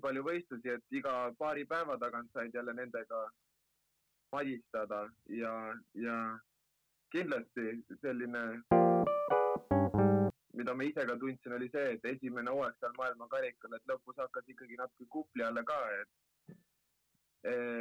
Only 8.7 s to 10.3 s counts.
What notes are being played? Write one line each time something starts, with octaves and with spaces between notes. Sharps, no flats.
F3 A#3 F4 G4 D5
D5
G#4 B4 D5 F#5
G2 C#4
G#2 G3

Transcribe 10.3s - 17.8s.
mida ma ise ka tundsin, oli see, et esimene hooaeg seal maailmakarikal, et lõpus hakkas ikkagi natuke kupli alla ka, et